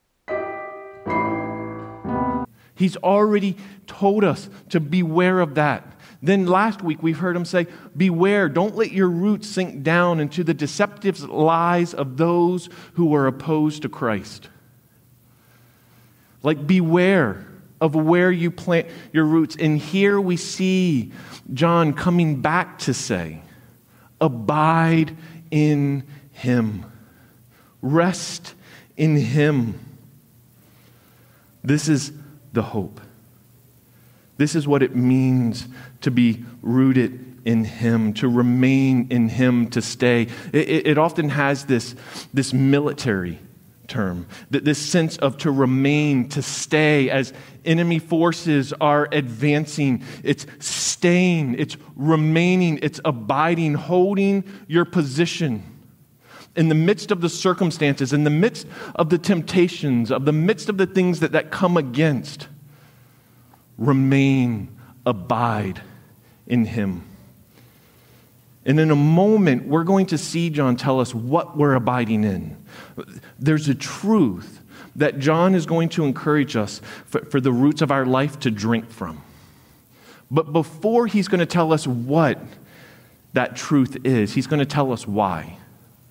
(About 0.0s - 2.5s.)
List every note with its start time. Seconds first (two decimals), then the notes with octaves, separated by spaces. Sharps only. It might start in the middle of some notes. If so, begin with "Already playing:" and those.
0.28 G4 D#5 B6
1.06 A1 D#4 E4 G4 B5 C7
2.04 D#2 C3 B3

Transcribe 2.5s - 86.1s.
He's already told us to beware of that. Then last week we've heard him say, Beware, don't let your roots sink down into the deceptive lies of those who are opposed to Christ. Like, beware of where you plant your roots. And here we see John coming back to say, Abide in him, rest in him. This is the hope. This is what it means to be rooted in Him, to remain in Him, to stay. It, it, it often has this, this military term. This sense of to remain, to stay as enemy forces are advancing. It's staying, it's remaining, it's abiding, holding your position in the midst of the circumstances, in the midst of the temptations, of the midst of the things that, that come against. Remain, abide in Him. And in a moment, we're going to see John tell us what we're abiding in. There's a truth that John is going to encourage us for, for, the roots of our life to drink from. But before he's going to tell us what that truth is, he's going to tell us why.